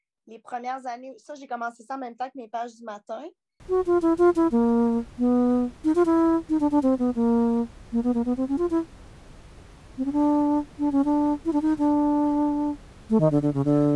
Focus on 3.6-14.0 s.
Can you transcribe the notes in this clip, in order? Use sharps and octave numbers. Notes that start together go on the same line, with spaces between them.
F#4
F4
E4
F4
E4
A#3
B3
D#4
F4
E4
D#4
D4
D4
C4
B3
A#3
A#3
B3
A#3
B3
C4
C#4
F4
E4
C4
C#4
D4
D4
C#4
D4
E4
D4
D#4
D4
A3
D#3
D3
D3
C#3
D3